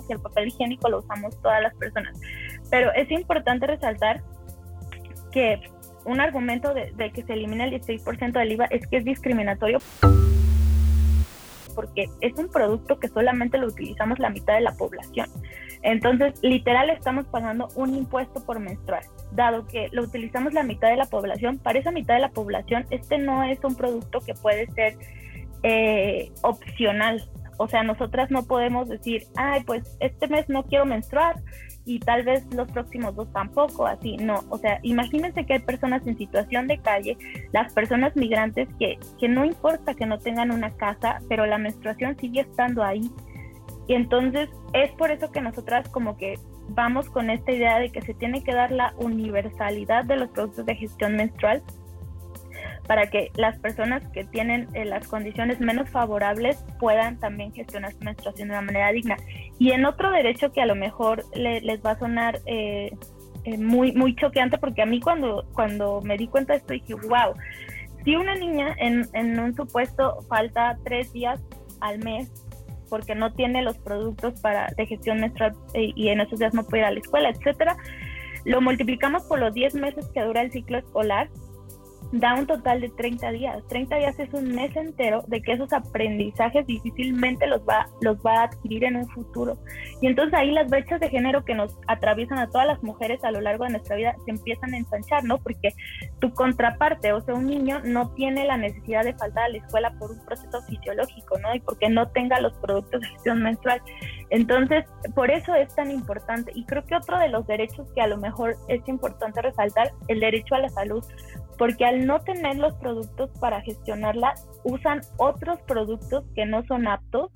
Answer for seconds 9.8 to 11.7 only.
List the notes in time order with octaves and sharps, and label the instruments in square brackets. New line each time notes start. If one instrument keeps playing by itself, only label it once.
[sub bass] D2 [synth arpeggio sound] G2 G4 E6